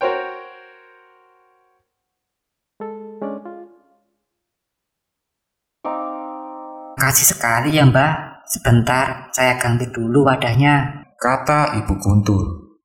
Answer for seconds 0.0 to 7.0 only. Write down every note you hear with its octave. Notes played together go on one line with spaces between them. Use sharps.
F#4 A#4 C5 C#5 G5
G#3 A4
G#3 C#4 D4 D5
F4
C4 D#4 F5 D6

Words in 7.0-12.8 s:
kasih sekali ya mbak, sebentar saya ganti dulu wadahnya. Kata ibu Guntur,